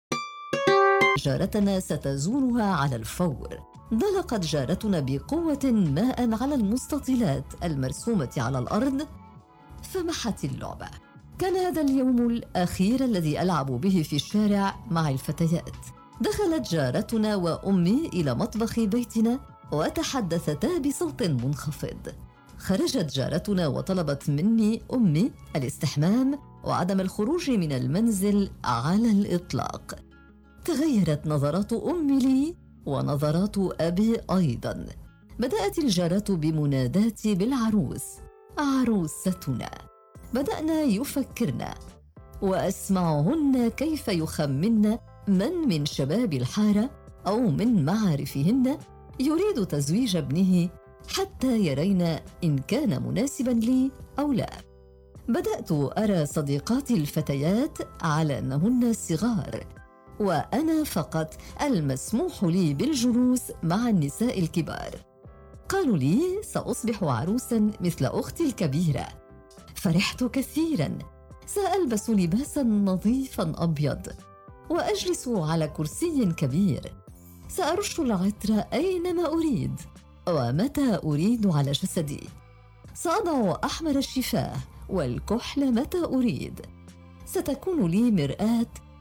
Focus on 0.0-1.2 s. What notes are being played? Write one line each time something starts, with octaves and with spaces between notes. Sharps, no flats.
D6
C#5
G4
C6